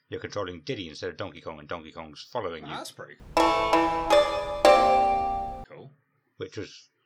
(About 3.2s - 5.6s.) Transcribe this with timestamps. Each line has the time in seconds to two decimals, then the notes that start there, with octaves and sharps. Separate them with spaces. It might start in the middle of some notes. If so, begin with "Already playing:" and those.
3.37 E3 A3
3.73 E3
4.10 G#4 D5
4.65 A#3 C4 G4 D5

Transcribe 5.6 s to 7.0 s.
cool. which was,